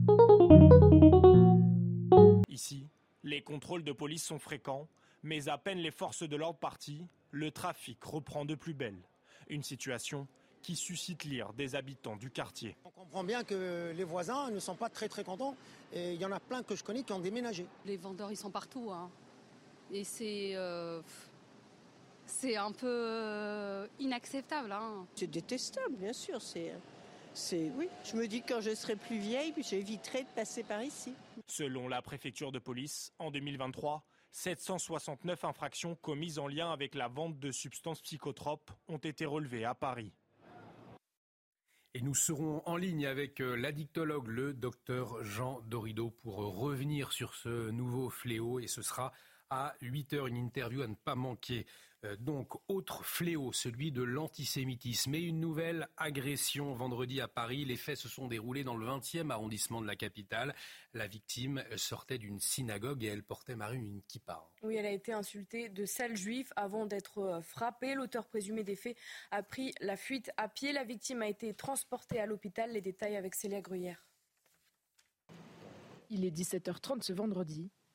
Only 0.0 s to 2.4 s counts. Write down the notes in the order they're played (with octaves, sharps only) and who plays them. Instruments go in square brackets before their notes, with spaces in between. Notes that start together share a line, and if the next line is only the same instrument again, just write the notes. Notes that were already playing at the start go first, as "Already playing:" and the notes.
Already playing: [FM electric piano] A#2 F3
G#4
A#4
G#4
F4
F2 D3 F#3 D#4
D#4
B4
G#4
D#4
D#4
F#4
F#4
A#2 F3
F#4
G#2 F#3 G#4